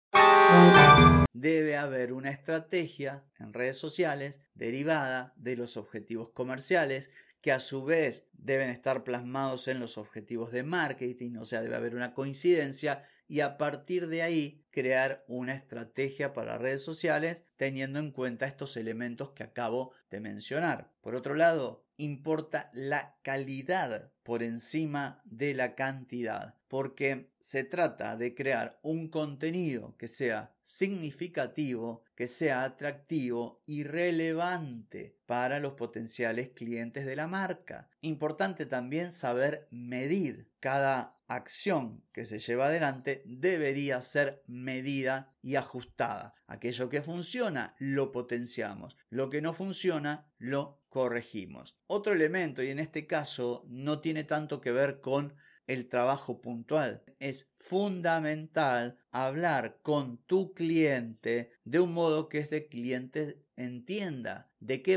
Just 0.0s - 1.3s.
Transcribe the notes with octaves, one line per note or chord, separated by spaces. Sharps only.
G#3 G4 G5 A5 C#6 D#6 E6 A#6
F3
C2 D3 F#5 A5 B5 D6 G6
E2 G#4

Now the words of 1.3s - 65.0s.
Debe haber una estrategia en redes sociales derivada de los objetivos comerciales que a su vez deben estar plasmados en los objetivos de marketing, o sea, debe haber una coincidencia y a partir de ahí crear una estrategia para redes sociales teniendo en cuenta estos elementos que acabo de mencionar. Por otro lado, importa la calidad por encima de la cantidad, porque se trata de crear un contenido que sea significativo, que sea atractivo y relevante para los potenciales clientes de la marca. Importante también saber medir cada acción que se lleva adelante debería ser medida y ajustada. Aquello que funciona lo potenciamos, lo que no funciona lo corregimos. Otro elemento, y en este caso no tiene tanto que ver con el trabajo puntual. Es fundamental hablar con tu cliente de un modo que este cliente entienda de qué